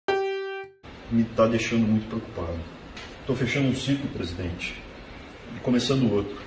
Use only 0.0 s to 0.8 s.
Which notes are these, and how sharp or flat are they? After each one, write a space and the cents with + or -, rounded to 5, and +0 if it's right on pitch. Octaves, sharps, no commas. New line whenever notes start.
G4 -15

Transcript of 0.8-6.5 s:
me está deixando muito preocupado. Estou fechando um ciclo, presidente, e começando outro.